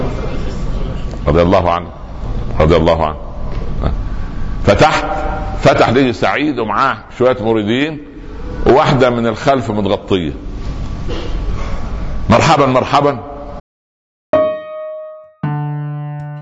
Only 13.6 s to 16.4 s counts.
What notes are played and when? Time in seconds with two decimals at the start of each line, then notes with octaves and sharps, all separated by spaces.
14.33 D#5 C#6
15.43 D3